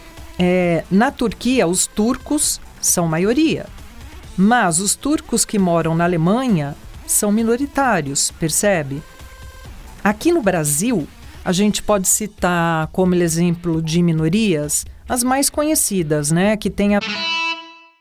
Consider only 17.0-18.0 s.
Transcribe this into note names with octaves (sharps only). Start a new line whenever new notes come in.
A3
G#3
E4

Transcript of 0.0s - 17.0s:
É, na Turquia, os turcos são maioria, mas os turcos que moram na Alemanha são minoritários, percebe? Aqui no Brasil, a gente pode citar como exemplo de minorias as mais conhecidas, né, que tem a